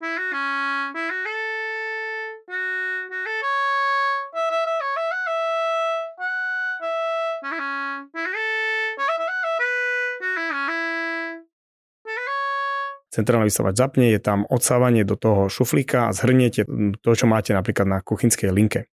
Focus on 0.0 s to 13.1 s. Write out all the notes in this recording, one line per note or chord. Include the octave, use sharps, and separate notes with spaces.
E4
F#4
C#4
E4
F#4
A4
F#4
F#4
A4
C#5
E5
E5
E5
C#5
E5
F#5
E5
F#5
E5
C#4
E4
C#4
E4
F#4
A4
C#5
E5
E5
F#5
E5
B4
F#4
E4
C#4
E4
A4
B4
C#5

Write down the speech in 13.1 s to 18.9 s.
centrálna vysávač zapne, je tam odsávanie do toho šuflíka a zhrniete to, čo máte napríklad na kuchynskej linke.